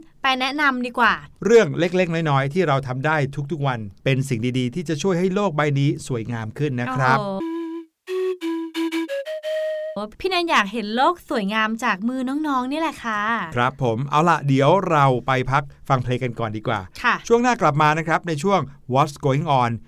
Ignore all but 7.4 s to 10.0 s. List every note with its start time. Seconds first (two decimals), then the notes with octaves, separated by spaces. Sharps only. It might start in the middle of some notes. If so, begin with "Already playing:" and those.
Already playing: E4
8.08 F#4
8.41 E4
8.75 E4
8.92 E4
9.09 C#5
9.26 D#5
9.43 D#5